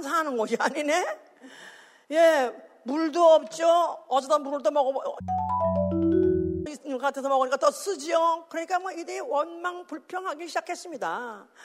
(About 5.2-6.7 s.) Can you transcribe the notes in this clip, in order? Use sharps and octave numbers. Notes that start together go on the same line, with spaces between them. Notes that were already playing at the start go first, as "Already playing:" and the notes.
Already playing: F#2 F#3
F#5
A5
B5
F#2 F#3 E5
D5
E4
E4
F#4
E2 E3 F#4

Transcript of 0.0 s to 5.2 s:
사는 곳이 아니네? 예, 물도 없죠? 어쩌다 물을 더 먹어,